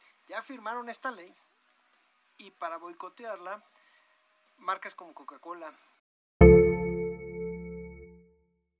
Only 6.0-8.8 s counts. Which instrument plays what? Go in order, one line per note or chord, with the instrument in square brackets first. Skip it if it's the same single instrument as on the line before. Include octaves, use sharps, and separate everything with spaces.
[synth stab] C#2 F3 A4 C#7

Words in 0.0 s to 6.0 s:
ya firmaron esta ley y para boicotearla marcas como Coca-Cola,